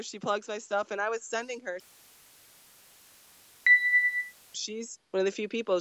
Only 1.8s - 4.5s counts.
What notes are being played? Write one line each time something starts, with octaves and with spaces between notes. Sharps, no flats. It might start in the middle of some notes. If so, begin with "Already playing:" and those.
B6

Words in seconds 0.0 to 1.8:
She plugs my stuff, and I was sending her.